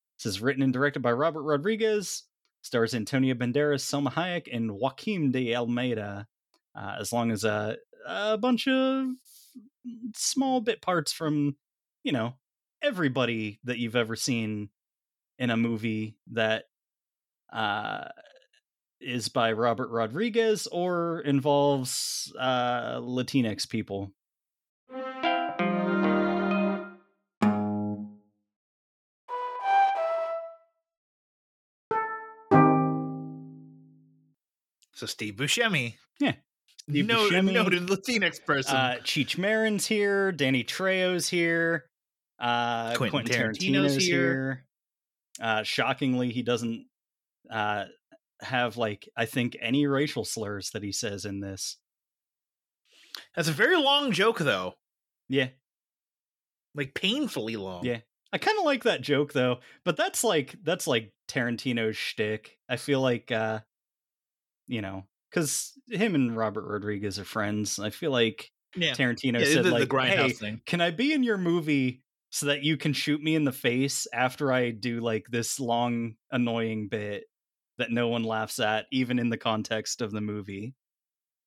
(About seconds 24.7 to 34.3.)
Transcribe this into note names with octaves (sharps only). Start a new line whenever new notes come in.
C4
E4 F5 G5
F3 G3 D#4 F4
D#2 D#3
D#5
G#2
B4
G5
E5
A4
D#3 C4 D#4 G4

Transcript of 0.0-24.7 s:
This is written and directed by Robert Rodriguez, stars Antonio Banderas, Salma Hayek, and Joaquim de Almeida, uh, as long as a, a bunch of small bit parts from, you know, everybody that you've ever seen in a movie that uh, is by Robert Rodriguez or involves uh, Latinx people.